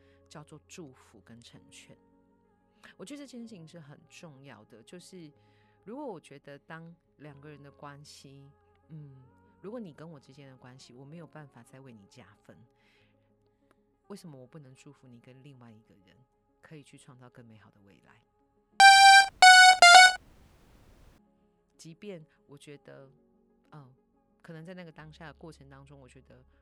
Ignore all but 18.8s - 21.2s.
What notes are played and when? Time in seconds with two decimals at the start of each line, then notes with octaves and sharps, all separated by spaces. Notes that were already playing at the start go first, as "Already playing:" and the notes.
Already playing: G5
19.42 F#5
19.82 F5
19.94 F#5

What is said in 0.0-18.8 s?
叫做祝福跟成全。我觉得这件事情是很重要的。就是如果我觉得当两个人的关系，嗯，如果你跟我之间的关系，我没有办法再为你加分。为什么我不能祝福你跟另外一个人可以去创造更美好的未来？